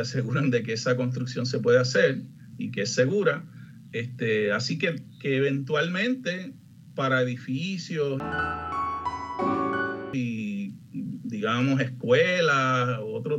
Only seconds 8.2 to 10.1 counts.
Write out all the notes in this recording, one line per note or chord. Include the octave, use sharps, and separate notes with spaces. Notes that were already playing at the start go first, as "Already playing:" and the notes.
Already playing: E2 D3 A3 D4 E6
F#6
E6
C#6
B5
A2 E3 G3 C#4 F#4 C#6
D6
C#6
F#6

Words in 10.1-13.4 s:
y, digamos, escuelas, otro